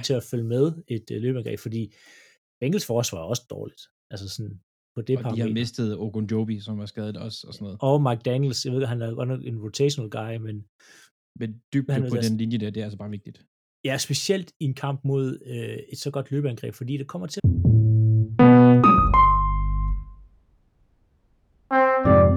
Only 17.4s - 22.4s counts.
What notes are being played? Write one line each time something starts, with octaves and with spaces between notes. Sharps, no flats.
E2
A2
B2 B3
F#3 D#6
G1
C6
C4
F2 G#2 C3 D5